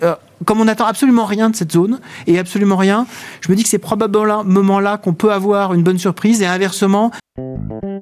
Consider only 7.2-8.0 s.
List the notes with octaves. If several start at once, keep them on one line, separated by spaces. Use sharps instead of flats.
C3
G#1
A2
G3